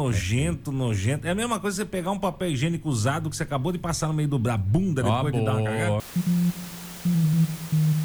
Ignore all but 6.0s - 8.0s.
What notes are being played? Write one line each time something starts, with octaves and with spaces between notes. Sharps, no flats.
F3
F3
F3
E3
D#3
E3
D#3